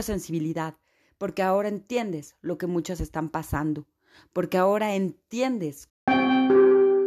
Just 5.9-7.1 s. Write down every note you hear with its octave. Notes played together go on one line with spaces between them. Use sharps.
C4 G5
G4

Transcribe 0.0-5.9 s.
sensibilidad, porque ahora entiendes lo que muchas están pasando porque ahora entiendes